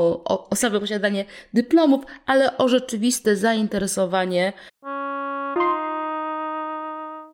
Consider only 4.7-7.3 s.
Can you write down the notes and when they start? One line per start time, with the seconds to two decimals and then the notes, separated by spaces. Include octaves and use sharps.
4.85 C#4
5.56 D#4 F4 C6